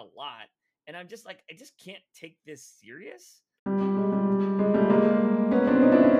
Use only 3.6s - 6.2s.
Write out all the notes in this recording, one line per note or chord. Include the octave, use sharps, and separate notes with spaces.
G3
G3
G#3
G3
G#3
G3 A3
G#3 A#3
B3 C#4
C4 D4
C#4 D#4
D4 E4
C#4 D#4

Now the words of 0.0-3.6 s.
lot. And I'm just like, I just can't take this serious